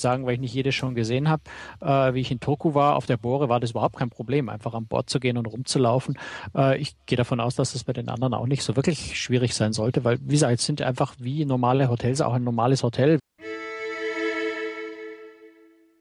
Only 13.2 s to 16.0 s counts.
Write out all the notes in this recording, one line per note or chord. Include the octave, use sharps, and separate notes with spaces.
E4 A4